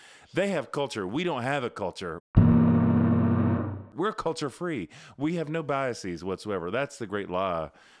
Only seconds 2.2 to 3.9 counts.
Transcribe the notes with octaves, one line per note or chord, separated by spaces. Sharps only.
G2 B2 E3 A#3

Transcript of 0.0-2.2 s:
they have culture. We don't have a culture.